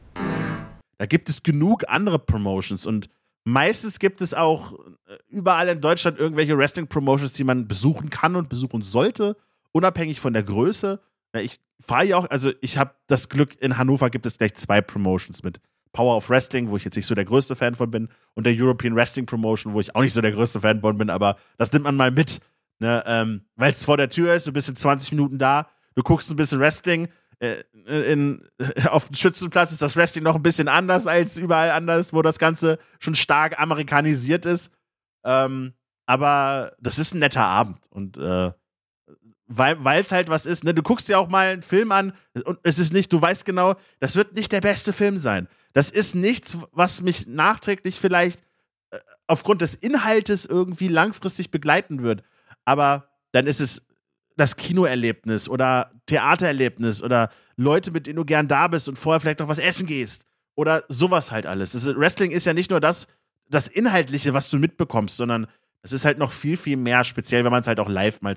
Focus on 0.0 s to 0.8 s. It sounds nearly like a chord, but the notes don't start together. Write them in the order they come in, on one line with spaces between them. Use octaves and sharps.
F2 G3 E3 D#3 A2